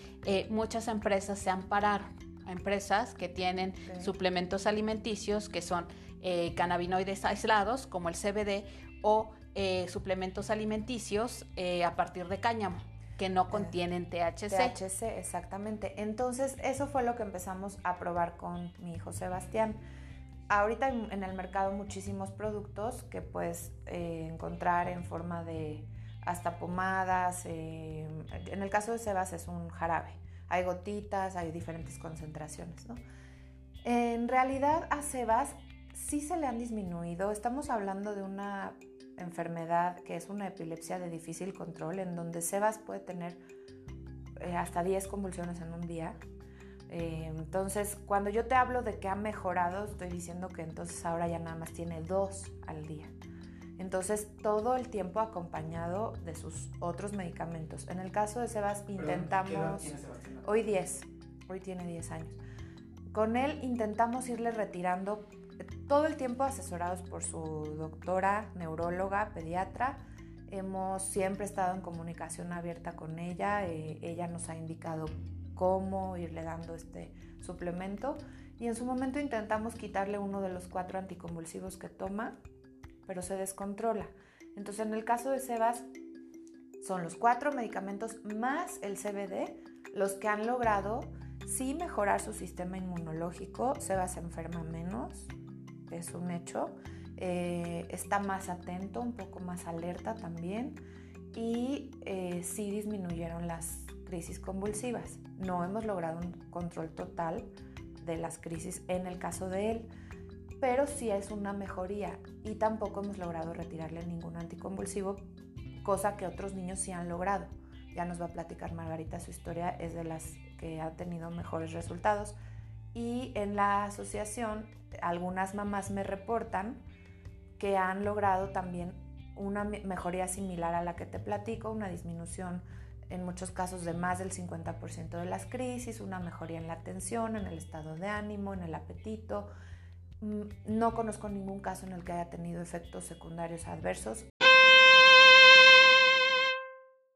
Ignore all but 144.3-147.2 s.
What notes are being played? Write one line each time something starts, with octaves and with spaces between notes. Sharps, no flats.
C5 C6